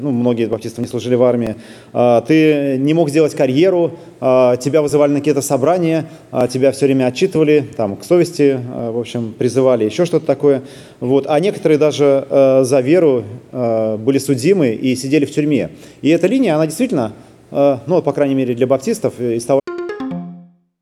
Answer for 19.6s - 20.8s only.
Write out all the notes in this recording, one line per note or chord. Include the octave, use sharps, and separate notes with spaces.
F4
F4
G#4
C4
F3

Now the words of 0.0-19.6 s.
ну, многие баптисты не служили в армии, а, ты не мог сделать карьеру, тебя вызывали на какие-то собрания, тебя все время отчитывали, там, к совести, в общем, призывали, еще что-то такое. Вот. А некоторые даже за веру были судимы и сидели в тюрьме. И эта линия, она действительно Э, ну, по крайней мере, для баптистов э, из того